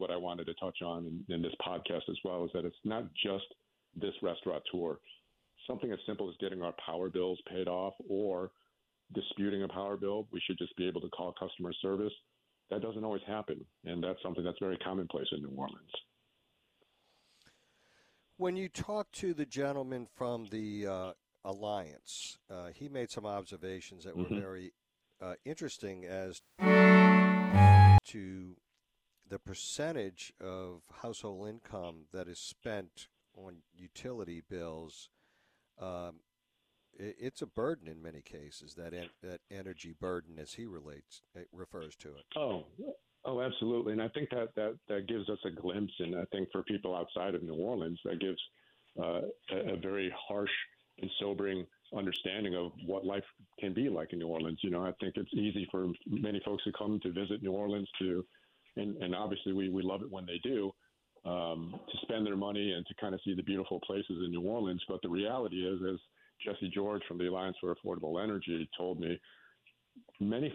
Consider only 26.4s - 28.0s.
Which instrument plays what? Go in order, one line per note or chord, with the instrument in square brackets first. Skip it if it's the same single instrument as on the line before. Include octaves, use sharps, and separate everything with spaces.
[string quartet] F#3 A3 D4 A4
G2 G#5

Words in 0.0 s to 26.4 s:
what I wanted to touch on in, in this podcast as well, is that it's not just this restaurateur. Something as simple as getting our power bills paid off or disputing a power bill, we should just be able to call customer service. That doesn't always happen, and that's something that's very commonplace in New Orleans. When you talk to the gentleman from the uh, Alliance, uh, he made some observations that were Mhm. very uh, interesting as